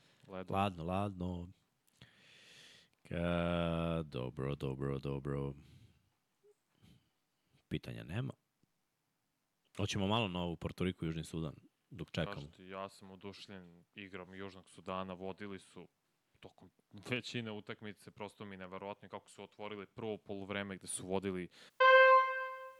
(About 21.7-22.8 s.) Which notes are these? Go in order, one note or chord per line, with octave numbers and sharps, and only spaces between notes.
C5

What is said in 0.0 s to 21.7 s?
Ledo. Ladno, ladno. Ka, dobro, dobro, dobro. Pitanja nema. Hoćemo malo na ovu Porto Riku i Južni Sudan, dok čekamo. Kažete, ja sam odušljen igrom Južnog Sudana, vodili su tokom većine utakmice, prosto mi neverovatno kako su otvorili prvo poluvreme gde su vodili